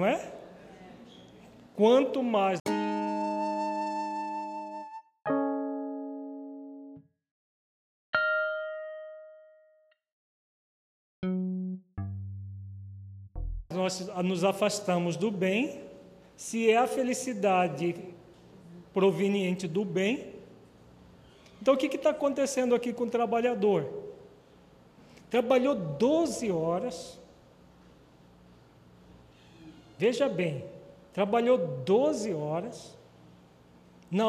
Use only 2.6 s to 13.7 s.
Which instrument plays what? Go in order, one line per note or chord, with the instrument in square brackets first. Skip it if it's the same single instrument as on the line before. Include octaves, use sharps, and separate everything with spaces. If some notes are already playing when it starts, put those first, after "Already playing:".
[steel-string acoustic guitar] G#3 D#4 [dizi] A5
[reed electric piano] C#4 A4 D#5 G#5
[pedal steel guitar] D#5 F6
[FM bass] F#3
G2
E1